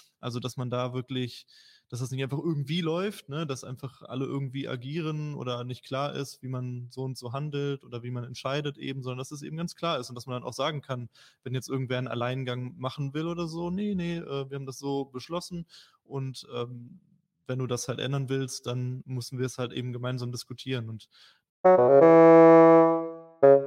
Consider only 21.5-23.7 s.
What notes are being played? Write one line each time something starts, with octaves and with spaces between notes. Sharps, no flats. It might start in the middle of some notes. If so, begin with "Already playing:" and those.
F#3
B2
C#3
E3
C#3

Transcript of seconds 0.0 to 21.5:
also dass man da wirklich dass das nicht einfach irgendwie läuft, ne, dass einfach alle irgendwie agieren oder nicht klar ist, wie man so und so handelt oder wie man entscheidet eben, sondern dass es eben ganz klar ist und dass man dann auch sagen kann, wenn jetzt irgendwer einen Alleingang machen will oder so, nee, nee, äh, wir haben das so beschlossen und ähm, wenn du das halt ändern willst, dann müssen wir es halt eben gemeinsam diskutieren und